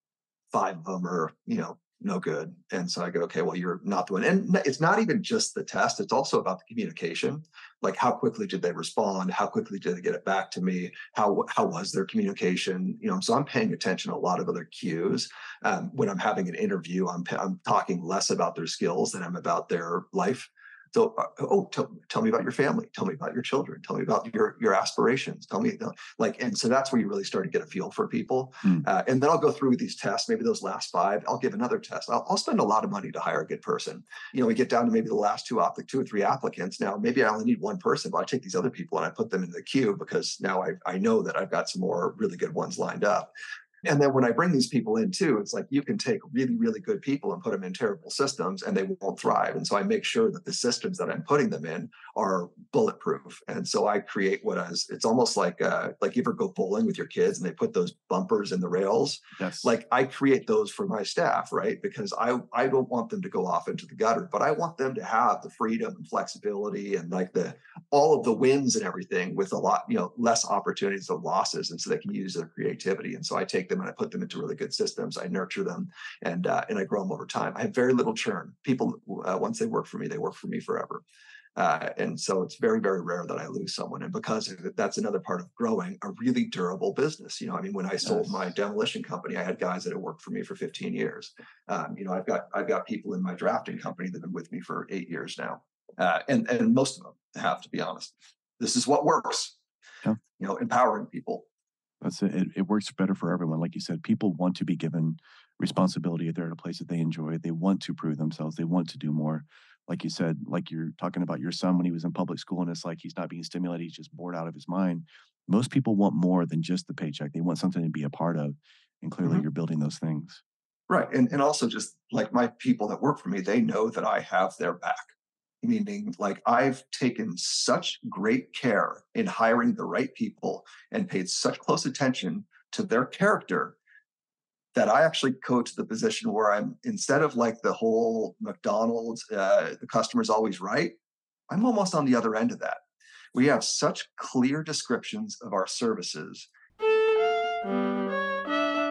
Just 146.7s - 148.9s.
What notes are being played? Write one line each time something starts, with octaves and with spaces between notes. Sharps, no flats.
A4 A5
F5
G3 B3
C#5
D4 E5